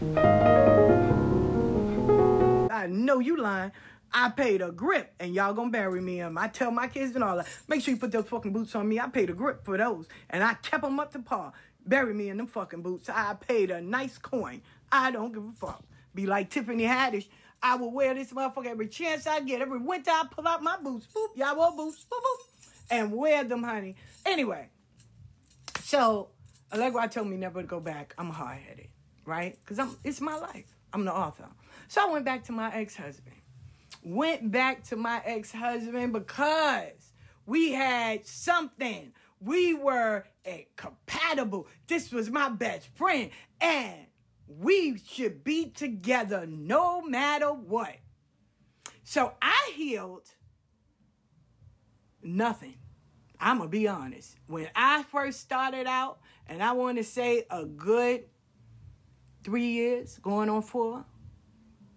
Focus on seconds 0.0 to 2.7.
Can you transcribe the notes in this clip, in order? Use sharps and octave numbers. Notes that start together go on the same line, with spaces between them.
D#3
D#5
G#2 F5
F5
A#3 D#5
C#5
G#2 D#5
G#4
B2 F4
C#2
F#3
A#3
G#3
B2
G#4
B3 F#4
B2 F#4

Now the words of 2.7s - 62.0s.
I know you lying. I paid a grip and y'all gonna bury me in 'em. I tell my kids and all that, make sure you put those fucking boots on me. I paid a grip for those and I kept them up to par. Bury me in them fucking boots. I paid a nice coin. I don't give a fuck. Be like Tiffany Haddish. I will wear this motherfucker every chance I get. Every winter I pull out my boots. Boop, y'all wear boots. Boop, boop. And wear them, honey. Anyway, so Elegba told me never to go back. I'm hard headed, right? Because I'm it's my life. I'm the author. So I went back to my ex-husband. Went back to my ex-husband because we had something. We were compatible. This was my best friend. And we should be together no matter what. So I healed nothing. I'm going to be honest. When I first started out, and I want to say a good three years, going on four,